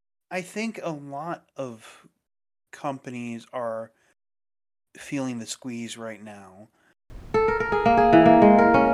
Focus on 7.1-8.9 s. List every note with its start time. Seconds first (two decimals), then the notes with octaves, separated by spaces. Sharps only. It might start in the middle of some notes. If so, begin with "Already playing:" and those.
7.34 A4
7.48 A#4
7.60 A#4
7.72 G#4
7.86 A#3
7.97 G#4
8.13 E3
8.25 A#3
8.42 G#3
8.58 A#4
8.74 C#4